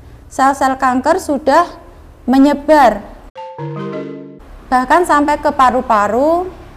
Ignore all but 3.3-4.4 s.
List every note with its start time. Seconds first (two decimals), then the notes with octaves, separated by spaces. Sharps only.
3.36 C5 A5
3.58 D3 E4 C#5
3.76 G3 E4 G4 A#4 C6
3.92 C#4 F4 G#4 A4 D#5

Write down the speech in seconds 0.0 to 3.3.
sel-sel kanker sudah menyebar